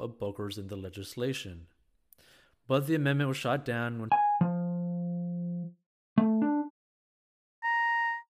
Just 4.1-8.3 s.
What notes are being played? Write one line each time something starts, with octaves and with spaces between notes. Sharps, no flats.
G#5
F3
A3
D4
A#5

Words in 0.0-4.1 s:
of brokers in the legislation. But the amendment was shot down when